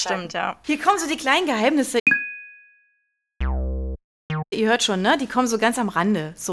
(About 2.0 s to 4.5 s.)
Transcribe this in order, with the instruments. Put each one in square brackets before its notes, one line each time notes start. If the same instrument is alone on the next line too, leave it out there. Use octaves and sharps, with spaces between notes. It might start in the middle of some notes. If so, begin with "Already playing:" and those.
[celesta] G#6 D#7
[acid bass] C2
D#3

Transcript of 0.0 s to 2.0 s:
stimmt, ja. Hier kommen so die kleinen Geheimnisse,